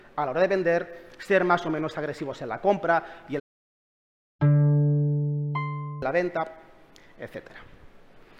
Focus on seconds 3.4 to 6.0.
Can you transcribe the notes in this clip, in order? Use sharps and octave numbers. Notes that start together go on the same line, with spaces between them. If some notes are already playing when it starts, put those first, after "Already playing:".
D3
C6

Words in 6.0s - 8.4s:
la venta, etc.